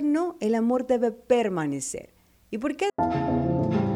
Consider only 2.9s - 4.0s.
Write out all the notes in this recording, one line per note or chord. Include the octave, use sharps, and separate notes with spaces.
E2 F5 A5
C#3
E2
F3
A2
G3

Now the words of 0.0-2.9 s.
no, el amor debe permanecer. ¿Y por qué